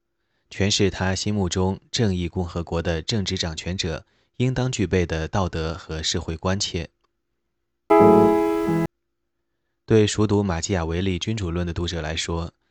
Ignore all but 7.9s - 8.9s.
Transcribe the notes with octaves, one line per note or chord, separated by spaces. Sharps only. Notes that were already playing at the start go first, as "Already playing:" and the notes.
Already playing: E4 G#4
A1 G#2 F#3 A3
E3 G#3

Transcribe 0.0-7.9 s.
诠释他心目中正义共和国的政治掌权者应当具备的道德和社会关切。